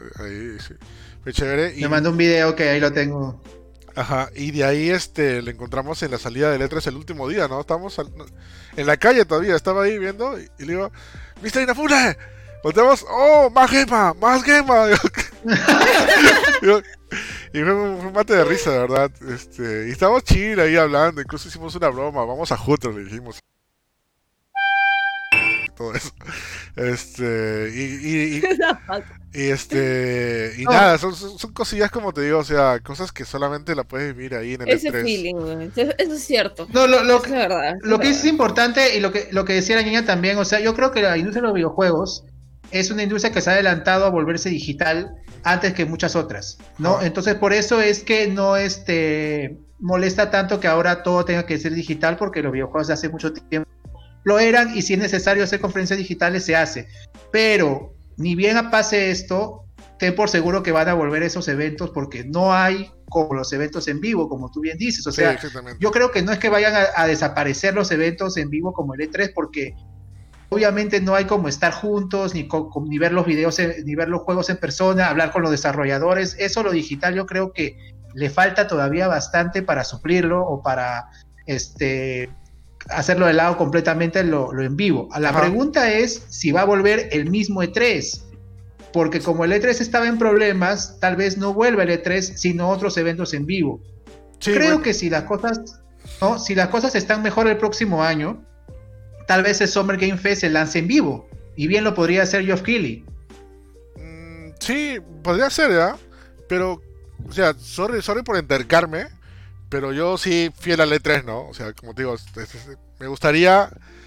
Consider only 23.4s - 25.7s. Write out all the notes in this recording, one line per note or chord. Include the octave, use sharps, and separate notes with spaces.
G5
D7 E7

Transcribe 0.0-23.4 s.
Ahí sí, fue chévere. Y, Me mandó un video que ahí lo tengo. Ajá, y de ahí este, le encontramos en la salida del E3 el último día, ¿no? Estábamos al- en la calle todavía, estaba ahí viendo y, y le digo, Mr. Inafune, volteamos, oh, más gema, más gema. Y fue un, mate de risa, de verdad. Este, y estábamos chill ahí hablando, incluso hicimos una broma, vamos a Jutro, le dijimos